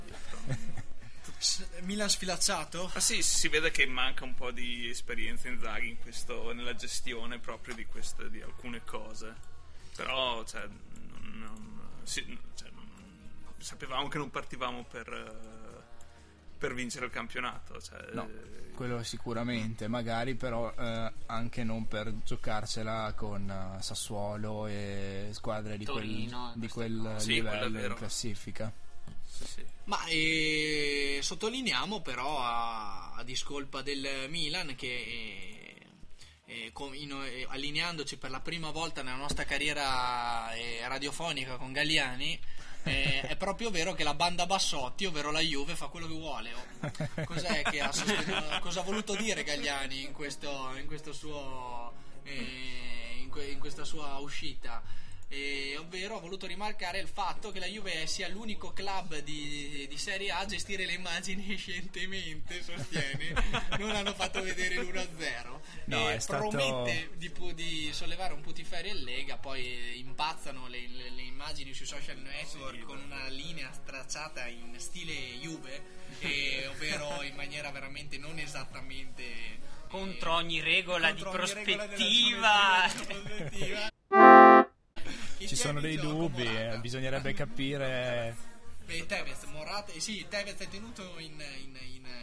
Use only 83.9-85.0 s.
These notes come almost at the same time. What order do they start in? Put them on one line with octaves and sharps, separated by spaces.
G4 A3 F4 C4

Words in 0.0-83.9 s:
dietro. Milan sfilacciato? Ma sì, si vede che manca un po' di esperienza in Zaghi in questo, nella gestione proprio di, queste, di alcune cose. Però, cioè, non, non- sì, cioè, non- sapevamo che non partivamo per, eh, per vincere il campionato. Cioè, No, eh, quello sicuramente, magari però eh, anche non per giocarcela con eh, Sassuolo e squadre di Torino, quel, di quel. Sì, livello in classifica. sì, sì. Ma eh, sottolineiamo però a, a discolpa del Milan che eh, eh, com- in- eh, allineandoci per la prima volta nella nostra carriera eh, radiofonica con Galliani eh, è proprio vero che la banda Bassotti, ovvero la Juve, fa quello che vuole. Oh, Cos'è che ha sostenuto- cosa ha voluto dire Gagliani in questo, in questo suo eh, in, que- in questa sua uscita? Eh, ovvero ha voluto rimarcare il fatto che la Juve sia l'unico club di, di Serie A a gestire le immagini scientemente, sostiene. non hanno fatto vedere l'1-0. No, e stato- promette di, di sollevare un putiferio in Lega, poi impazzano le, le- le immagini sui social network con una linea stracciata in stile Juve, e- ovvero in maniera veramente non esattamente Contro ogni regola di contro ogni regola della prospettiva.